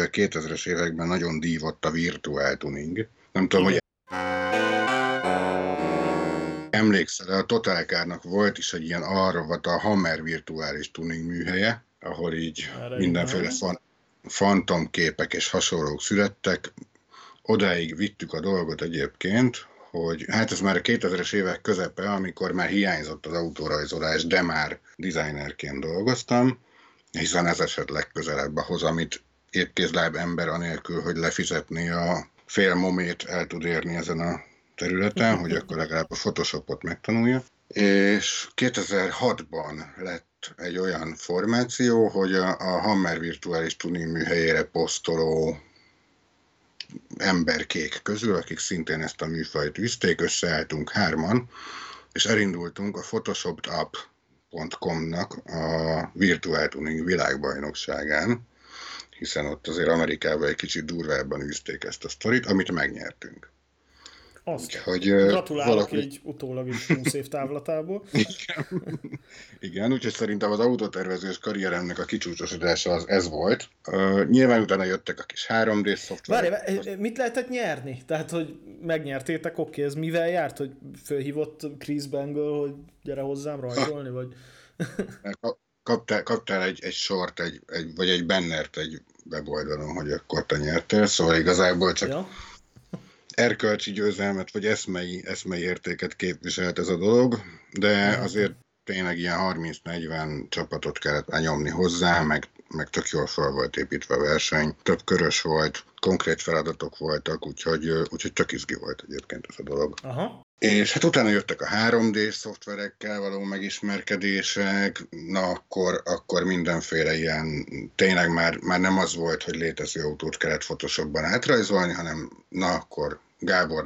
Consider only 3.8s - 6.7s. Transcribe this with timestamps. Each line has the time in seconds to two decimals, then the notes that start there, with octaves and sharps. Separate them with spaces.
4.12 F#2 C5 F#5
4.52 A2 B3
4.87 C3 G4
5.24 F#2 D3 F#3
5.77 E2 D#3 F#3